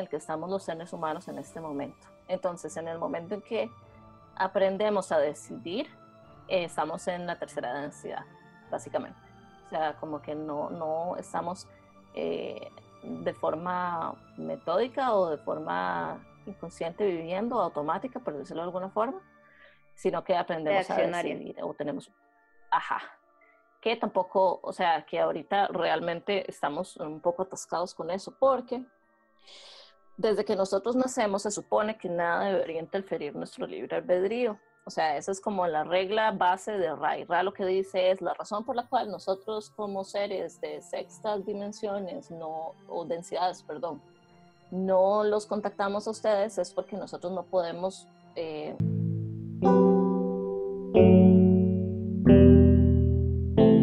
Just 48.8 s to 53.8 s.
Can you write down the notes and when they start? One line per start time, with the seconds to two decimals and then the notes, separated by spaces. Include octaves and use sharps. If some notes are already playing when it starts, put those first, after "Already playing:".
Already playing: A2 E3 A3
49.62 F#3 C4 G4 B4
50.95 G2 F#3 A3
52.25 E2 B2 G3
53.57 C3 E3 A3 C4